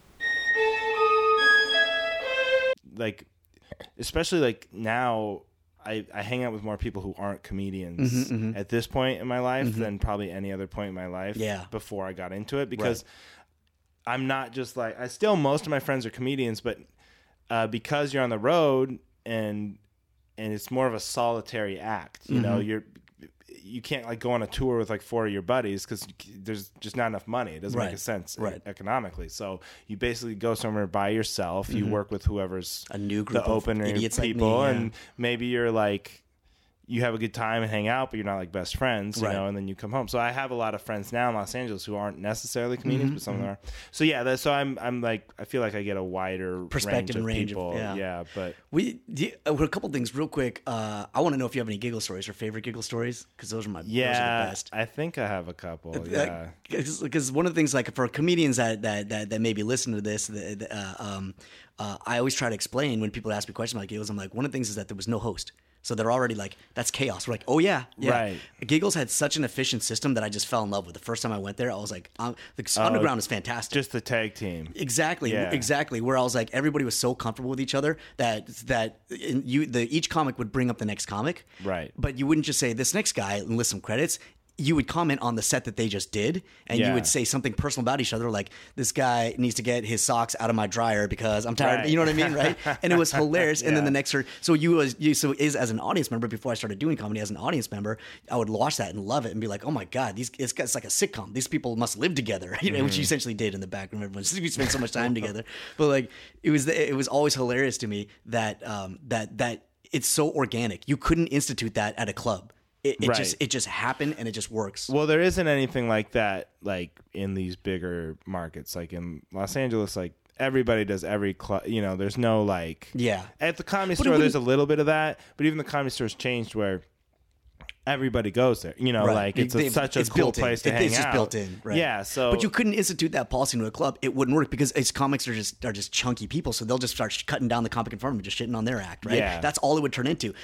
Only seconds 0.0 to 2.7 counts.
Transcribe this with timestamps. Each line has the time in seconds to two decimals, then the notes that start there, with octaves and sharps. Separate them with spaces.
0.22 A#6
0.55 A4 A5
0.96 A4 D#6
1.38 G#6
1.72 E5
2.22 C5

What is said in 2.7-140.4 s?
like, especially like now, I, I hang out with more people who aren't comedians mm-hmm, mm-hmm. at this point in my life mm-hmm. than probably any other point in my life. Yeah. Before I got into it, because I'm not just like I still most of my friends are comedians, but uh, because you're on the road and and it's more of a solitary act. You know, you're you can't like go on a tour with like four of your buddies because there's just not enough money. It doesn't Right. make a sense Right. economically. So you basically go somewhere by yourself. You mm-hmm. work with whoever's A new group the of opener idiots like me, people, yeah. and maybe you're like you have a good time and hang out, but you're not like best friends, you Right. know, and then you come home. So I have a lot of friends now in Los Angeles who aren't necessarily Mm-hmm, comedians, but some of them are. So yeah, so I'm I'm like I feel like I get a wider Perspective range range of of- people. yeah. but We you- uh, a couple things real quick. Uh, I want to know if you have any giggle stories or favorite giggle stories because those are my those are yeah, the best. I think I have a couple. Yeah. because one of the things like for comedians that that that, that maybe listen to this, the, the, uh, um, uh, I always try to explain when people ask me questions about giggles. I'm like, one of the things is that there was no host. So they're already like, that's chaos. We're like, oh yeah, yeah. Right. Giggles had such an efficient system that I just fell in love with. The first time I went there, I was like, um, the underground is fantastic. Just the tag team. Exactly, Yeah. exactly. Where I was like, everybody was so comfortable with each other that that in- you the each comic would bring up the next comic, Right. But you wouldn't just say this next guy and list some credits. You would comment on the set that they just did, and Yeah. you would say something personal about each other, like this guy needs to get his socks out of my dryer because I'm tired. Right. You know what I mean, right? And it was hilarious. And then the next, so you was you so is as an audience member before I started doing comedy as an audience member, I would watch that and love it and be like, oh my god, these it's, it's like a sitcom. These people must live together, you know, which Mm-hmm. you essentially did in the background. Everyone we spent so much time together, but like it was it was always hilarious to me that um that that it's so organic. You couldn't institute that at a club. It, it Right. just it just happened and it just works. Well, there isn't anything like that, like in these bigger markets, like in Los Angeles. Like everybody does every club. You know, there's no like. Yeah. At the comedy But store, there's a little bit of that, but even the comedy store's changed where everybody goes there. You know, Right. like it's a, They've- such a it's cool place to It- hang it's just out. built in, right? Yeah. So, but you couldn't institute that policy into a club. It wouldn't work because its comics are just are just chunky people, so they'll just start cutting down the comic in front of them, just shitting on their act, right? Yeah. That's all it would turn into.